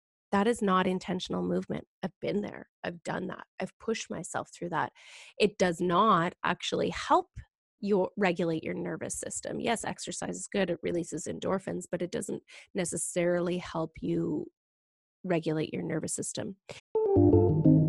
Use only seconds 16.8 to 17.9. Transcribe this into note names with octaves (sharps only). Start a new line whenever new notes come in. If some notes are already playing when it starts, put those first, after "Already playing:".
A4
G4
G2 D4 F4
G2 F4 A4
D#3
D#3 C4 D#4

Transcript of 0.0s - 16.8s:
that is not intentional movement. I've been there. I've done that. I've pushed myself through that. It does not actually help you regulate your nervous system. Yes, exercise is good. It releases endorphins, but it doesn't necessarily help you regulate your nervous system.